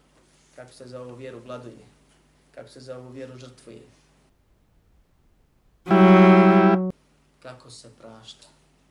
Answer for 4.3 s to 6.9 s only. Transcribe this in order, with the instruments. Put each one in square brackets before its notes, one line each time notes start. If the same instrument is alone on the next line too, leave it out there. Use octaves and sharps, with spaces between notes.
[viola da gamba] F#3 [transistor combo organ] G3 E4